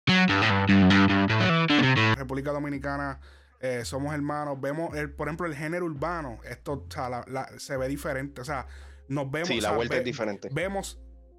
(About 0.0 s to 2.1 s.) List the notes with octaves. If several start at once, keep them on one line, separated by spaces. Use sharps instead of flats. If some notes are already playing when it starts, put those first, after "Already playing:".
F#3
G2
A2
G2
G2
F#2
G2
G2
A2
F#3
E3
D3
B2
C3
A2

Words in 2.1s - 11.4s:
República Dominicana, eh, somos hermanos, vemos, el, por ejemplo, el género urbano, esto o sea, se ve diferente. O sea, nos vemos. Sí, la vuelta es diferente. Vemos